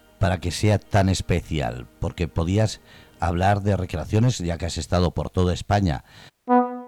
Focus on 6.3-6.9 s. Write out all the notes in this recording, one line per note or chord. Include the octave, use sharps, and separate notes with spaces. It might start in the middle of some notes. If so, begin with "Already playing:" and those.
B3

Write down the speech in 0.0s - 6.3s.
para que sea tan especial? Porque podías hablar de recreaciones ya que has estado por toda España.